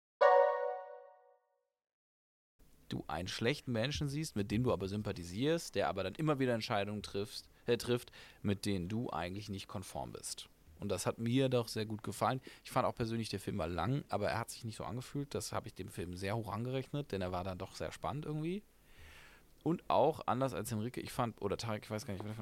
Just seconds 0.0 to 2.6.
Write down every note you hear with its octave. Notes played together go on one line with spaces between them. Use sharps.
B4 C#5 D5 F#5 A#5